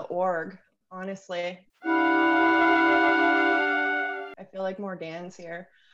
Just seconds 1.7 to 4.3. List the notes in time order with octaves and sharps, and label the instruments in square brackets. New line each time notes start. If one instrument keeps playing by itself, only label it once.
[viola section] D4 G4 F5 [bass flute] E4 [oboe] F#5